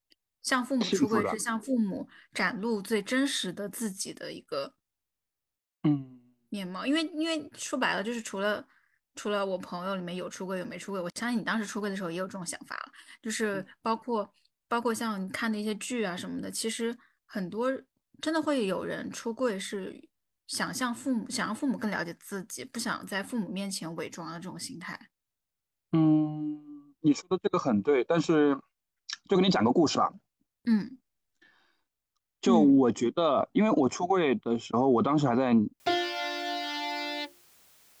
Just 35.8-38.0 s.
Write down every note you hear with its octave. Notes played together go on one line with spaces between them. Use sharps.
D4 F4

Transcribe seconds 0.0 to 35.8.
向父母出柜，是向父母展露最真实的自己的一个嗯，面貌。因为因为说白了，就是除了除了我朋友里面有出柜有没出柜，我相信你当时出柜的时候也有这种想法了，就是包括包括像你看的一些剧啊什么的，其实很多真的会有人出柜是想向父母想让父母更了解自己，不想在父母面前伪装的这种心态。嗯，你说的这个很对，但是就给你讲个故事吧。嗯。就我觉得，因为我出柜的时候，我当时还在